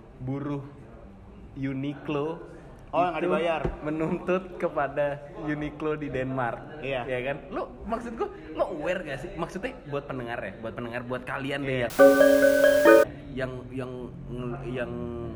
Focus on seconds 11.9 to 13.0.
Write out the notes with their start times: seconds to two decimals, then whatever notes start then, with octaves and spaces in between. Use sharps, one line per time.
11.99 C#4 G#4 C#5
12.20 D5
12.42 C#5
12.64 D5
12.85 E4 A4 C#5 D5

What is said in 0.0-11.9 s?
buruh Uniqlo Oh, yang nggak dibayar. menuntut kepada Uniqlo di Denmark. Iya. Ya kan? Lo maksud gua lo aware gak sih? Maksudnya buat pendengar ya, buat pendengar buat kalian deh Iya.